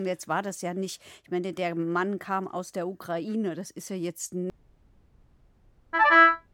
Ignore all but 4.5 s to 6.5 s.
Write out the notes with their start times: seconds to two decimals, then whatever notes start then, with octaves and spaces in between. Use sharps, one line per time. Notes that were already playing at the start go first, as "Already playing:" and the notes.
5.93 E4
5.99 A5
6.05 D5
6.10 E4